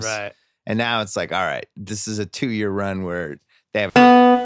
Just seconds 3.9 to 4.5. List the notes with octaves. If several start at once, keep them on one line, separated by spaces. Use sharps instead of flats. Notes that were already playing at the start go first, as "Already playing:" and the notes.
B3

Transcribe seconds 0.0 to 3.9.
Right. And now it's like, all right, this is a two year run where they have